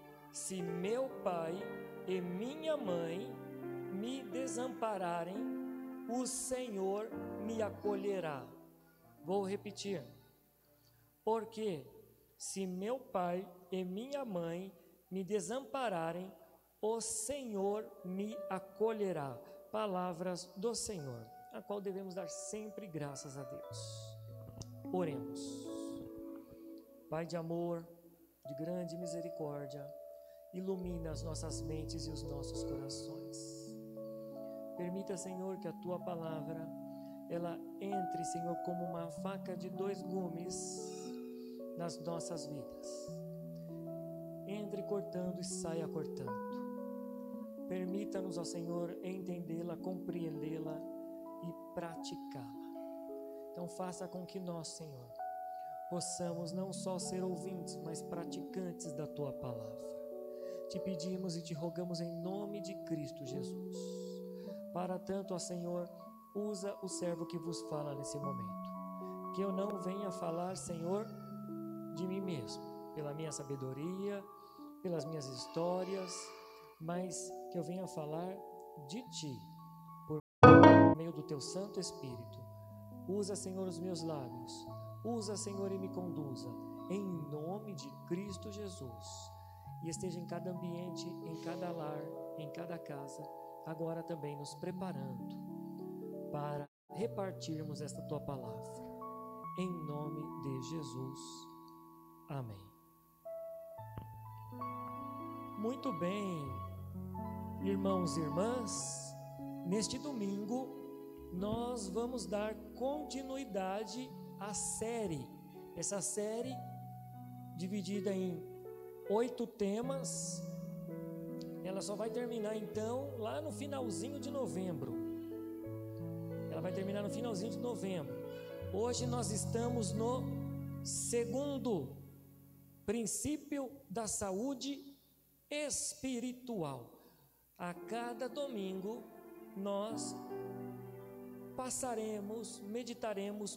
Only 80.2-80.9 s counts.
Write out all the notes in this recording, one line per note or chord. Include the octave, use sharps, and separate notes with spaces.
G#2 E3 G#3 B3 C#4 E4
D#4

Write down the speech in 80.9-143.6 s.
meio do Teu Santo Espírito. Usa, Senhor, os meus lábios. Usa, Senhor, e me conduza, em nome de Cristo Jesus. E esteja em cada ambiente, em cada lar, em cada casa, agora também nos preparando para repartirmos esta Tua palavra. Em nome de Jesus. Amém. Muito bem, irmãos e irmãs, neste domingo nós vamos dar continuidade à série. Essa série dividida em oito temas. Ela só vai terminar então lá no finalzinho de novembro. Ela vai terminar no finalzinho de novembro. Hoje nós estamos no segundo princípio da saúde espiritual. A cada domingo nós passaremos, meditaremos